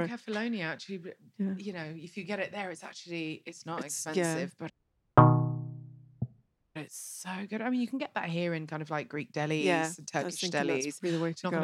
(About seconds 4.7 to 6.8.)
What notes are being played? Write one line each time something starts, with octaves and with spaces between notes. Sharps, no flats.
B2 D#3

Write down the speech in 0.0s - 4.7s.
it from Kefalonia actually, but, Yeah. you know, if you get it there, it's actually it's not It's- yeah. expensive, but